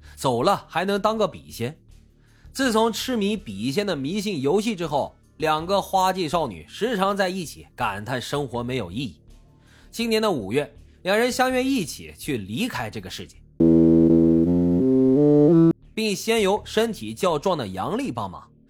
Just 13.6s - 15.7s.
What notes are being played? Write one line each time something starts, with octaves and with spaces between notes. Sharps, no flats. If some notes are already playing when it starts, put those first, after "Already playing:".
Already playing: E2
E2
F2
C3
D3
F3
E3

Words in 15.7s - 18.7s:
并先由身体较壮的杨丽帮忙，